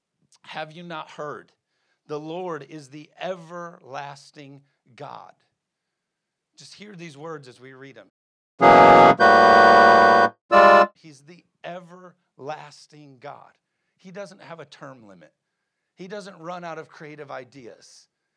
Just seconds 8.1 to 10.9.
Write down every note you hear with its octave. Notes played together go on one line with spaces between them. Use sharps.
B2 E3 F#3 A#3 C#4 G#4
A2 G3 A#3 F#4 B4 G6
G3 G#3 F4 D5 E6